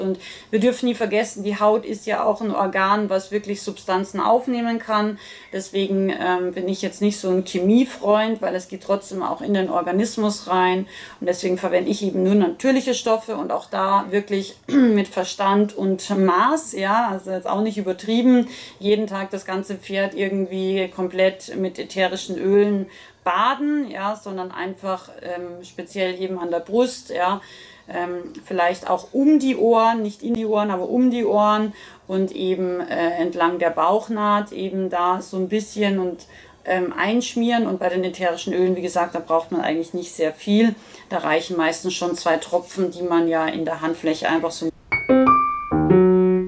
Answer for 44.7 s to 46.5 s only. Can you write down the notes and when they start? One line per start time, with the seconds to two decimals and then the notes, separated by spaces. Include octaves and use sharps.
44.92 C#7
45.09 C4
45.27 D6
45.71 D#2
45.90 F#3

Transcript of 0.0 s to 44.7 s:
Und wir dürfen nie vergessen, die Haut ist ja auch ein Organ, was wirklich Substanzen aufnehmen kann. Deswegen ähm, bin ich jetzt nicht so ein Chemiefreund, weil es geht trotzdem auch in den Organismus rein. Und deswegen verwende ich eben nur natürliche Stoffe und auch da wirklich mit Verstand und Maß, ja, also jetzt auch nicht übertrieben, jeden Tag das ganze Pferd irgendwie komplett mit ätherischen Ölen baden, ja, sondern einfach ähm, speziell eben an der Brust, ja, ähm, vielleicht auch um die Ohren, nicht in die Ohren, aber um die Ohren und eben äh, entlang der Bauchnaht eben da so ein bisschen und ähm, einschmieren und bei den ätherischen Ölen, wie gesagt, da braucht man eigentlich nicht sehr viel. Da reichen meistens schon zwei Tropfen, die man ja in der Handfläche einfach so ein